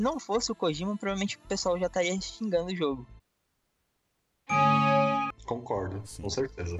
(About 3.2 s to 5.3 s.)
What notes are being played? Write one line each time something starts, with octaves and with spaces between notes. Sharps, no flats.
G#2 D3 A3 C#4 C#5 G#5 D#6 D7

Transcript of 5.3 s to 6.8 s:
Concordo, Sim. com certeza.